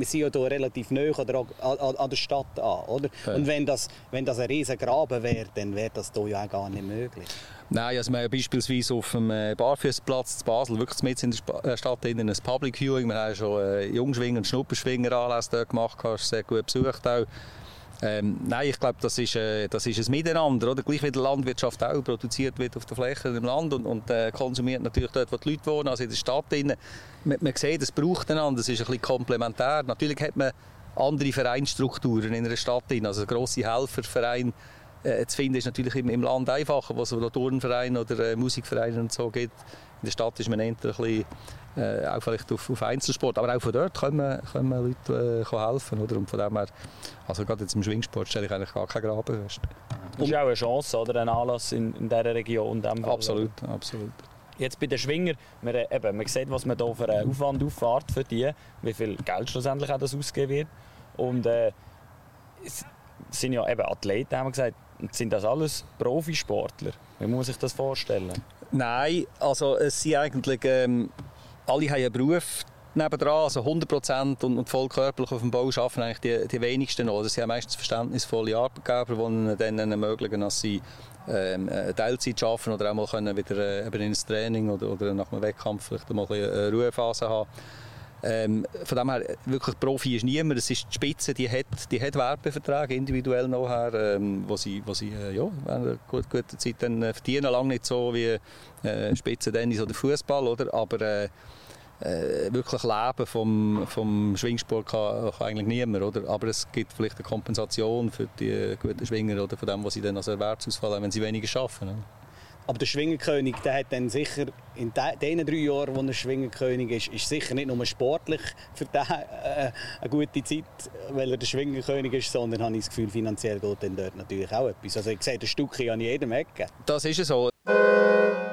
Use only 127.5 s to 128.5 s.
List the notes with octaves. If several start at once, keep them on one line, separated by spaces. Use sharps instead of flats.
F#3 G#3 B4 C5